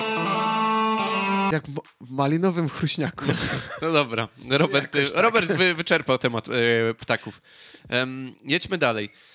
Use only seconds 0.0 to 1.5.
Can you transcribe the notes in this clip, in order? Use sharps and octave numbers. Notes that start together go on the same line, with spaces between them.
A3
E3
G3
A3
G3
A3
G3